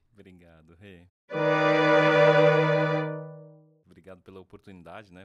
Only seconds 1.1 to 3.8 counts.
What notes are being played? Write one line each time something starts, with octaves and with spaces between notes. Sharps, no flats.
D#3 B4 D5